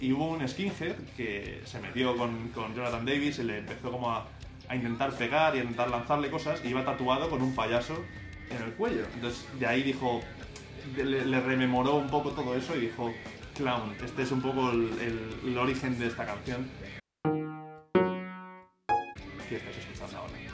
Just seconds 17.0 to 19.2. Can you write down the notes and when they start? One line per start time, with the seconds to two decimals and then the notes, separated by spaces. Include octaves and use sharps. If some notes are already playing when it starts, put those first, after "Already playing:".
17.25 D#3
17.95 F#3
18.89 G#5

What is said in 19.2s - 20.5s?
que estáis escuchando ahora.